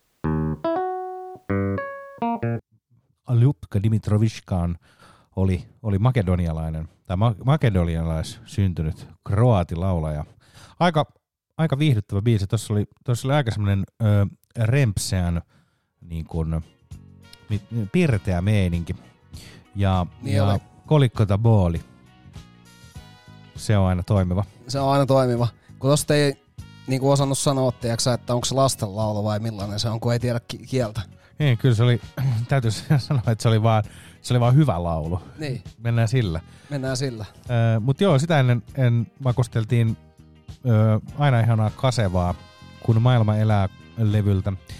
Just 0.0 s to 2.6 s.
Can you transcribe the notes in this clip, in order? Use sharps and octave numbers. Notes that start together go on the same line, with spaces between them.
D#2
E4
F#4
G2
C#5
A#3
A#2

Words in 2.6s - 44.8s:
Ljubka Dimitrovishkaan oli, oli makedonialainen, tai ma- makedonialais syntynyt kroatilaulaja. Aika, aika viihdyttävä biisi. Tuossa oli, tuossa oli aika semmoinen rempseän niin kuin, mi- pirteä meininki. Ja, Niin ja oli. kolikkota booli. Se on aina toimiva. Se on aina toimiva. Kun tosta ei niin kuin osannut sanoa, tiiäksä, että onko se lastenlaulu vai millainen se on, kun ei tiedä ki- kieltä. Niin, kyllä se oli, täytyy sanoa, että se oli vaan, se oli vaan hyvä laulu. Niin. Mennään sillä. Mennään sillä. Öö, Mutta joo, sitä ennen en makusteltiin öö, aina ihanaa kasevaa, kun maailma elää levyltä